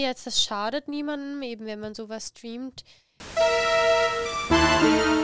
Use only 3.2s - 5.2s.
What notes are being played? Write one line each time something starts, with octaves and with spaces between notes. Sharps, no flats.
A#4 E5
D6
D#2 E4 A5 C6 F#6
A3 D#4 F6